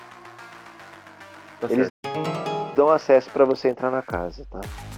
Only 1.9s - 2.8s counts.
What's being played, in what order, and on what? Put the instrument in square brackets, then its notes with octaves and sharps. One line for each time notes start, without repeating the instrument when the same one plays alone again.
[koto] C#3 [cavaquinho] G#4
[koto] D#3
[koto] F3 [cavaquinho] E5
[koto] G3
[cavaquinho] G#4